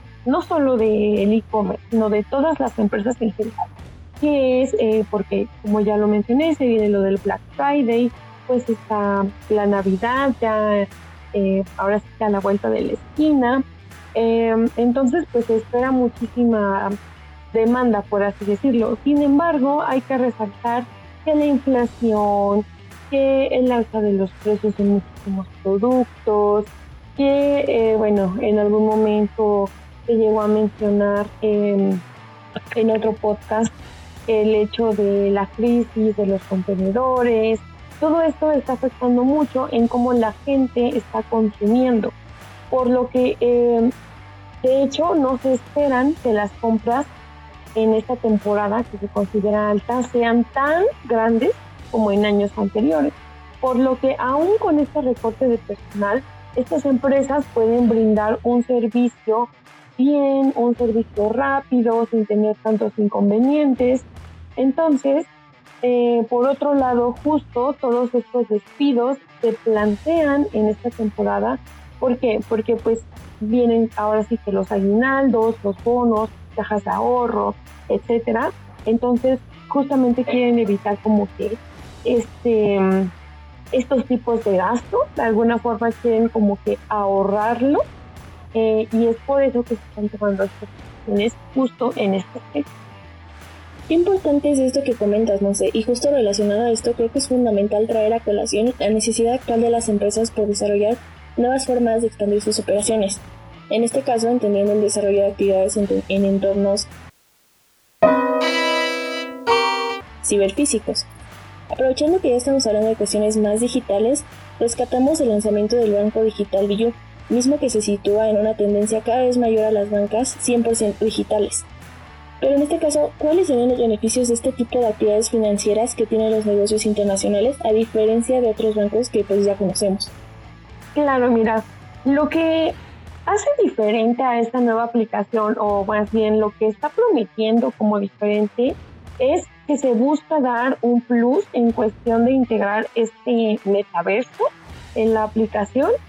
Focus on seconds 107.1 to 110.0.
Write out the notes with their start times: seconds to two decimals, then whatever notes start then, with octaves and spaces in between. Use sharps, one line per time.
108.02 C4 C#4 B4 D#5
108.41 E4 B5
109.47 G4 A#4 C#6